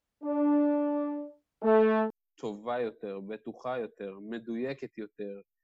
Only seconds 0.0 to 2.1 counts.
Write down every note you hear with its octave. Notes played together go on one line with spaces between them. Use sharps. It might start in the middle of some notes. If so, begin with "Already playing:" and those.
D4
A3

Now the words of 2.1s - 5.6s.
טובה יותר, בטוחה יותר, מדויקת יותר,